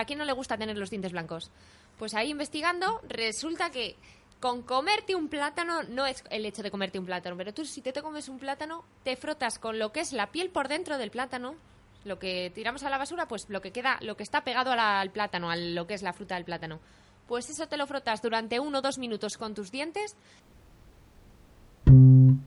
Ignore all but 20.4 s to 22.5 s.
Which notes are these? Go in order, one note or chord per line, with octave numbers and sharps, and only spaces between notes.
C3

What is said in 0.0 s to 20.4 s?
¿A quién no le gusta tener los dientes blancos? Pues ahí investigando, resulta que con comerte un plátano, no es el hecho de comerte un plátano, pero tú si te, comes un plátano, te frotas con lo que es la piel por dentro del plátano, lo que tiramos a la basura, pues lo que queda, lo que está pegado al plátano, a lo que es la fruta del plátano. Pues eso te lo frotas durante uno o dos minutos con tus dientes